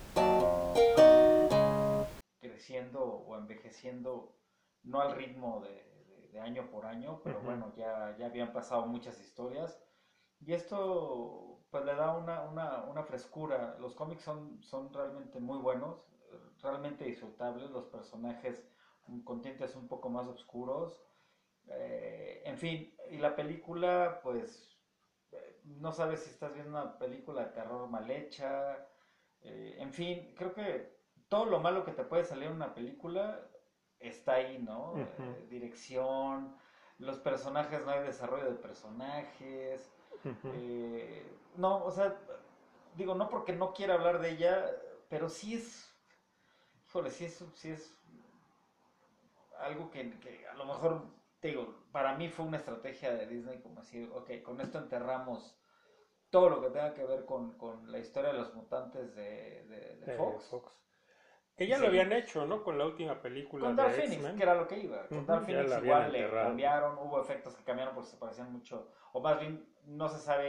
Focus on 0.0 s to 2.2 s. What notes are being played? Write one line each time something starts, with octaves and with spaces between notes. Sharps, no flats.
D#2 D#3 F#3 D5 A5
F2
A#4 F5 G5
E2 D#4 F#4 D5
C#3 G#3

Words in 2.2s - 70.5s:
creciendo o envejeciendo no al ritmo de, de- de año por año, pero bueno, ya, ya habían pasado muchas historias. Y esto pues le da una, una, una frescura. Los cómics son, son realmente muy buenos, realmente disfrutables, los personajes con tintes un poco más oscuros. Eh, en fin, y la película pues eh, no sabes si estás viendo una película de terror mal hecha. eh, en fin, creo que todo lo malo que te puede salir en una película está ahí, ¿no? Eh, dirección, los personajes, no hay desarrollo de personajes. Eh, no, o sea, digo, no porque no quiera hablar de ella, pero sí es, híjole, sí es, sí es algo que, que a lo mejor, te digo, para mí fue una estrategia de Disney como decir, ok, con esto enterramos todo lo que tenga que ver con, con la historia de los mutantes de, de- de Eh, Fox. Que ya Sí. lo habían hecho, ¿no? Con la última película Con de Dark Phoenix, que era lo que iba. Con Dark Phoenix igual le enterrado. cambiaron, hubo efectos que cambiaron porque se parecían mucho, o más bien no se sabe